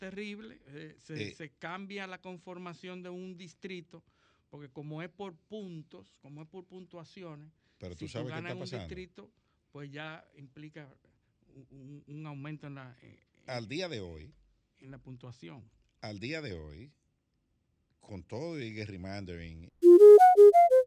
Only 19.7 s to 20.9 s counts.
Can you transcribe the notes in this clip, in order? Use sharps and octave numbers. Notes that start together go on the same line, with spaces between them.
F4
G#4
F#5
G#4
F5
C5